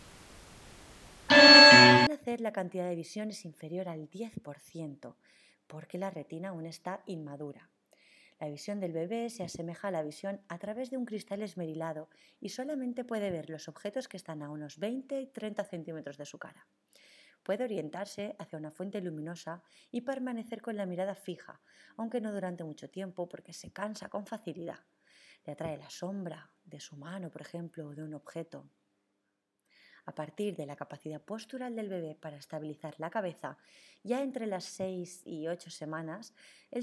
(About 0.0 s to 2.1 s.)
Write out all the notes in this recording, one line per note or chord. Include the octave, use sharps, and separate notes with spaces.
C#4 D4 C#5 E5 A5
B2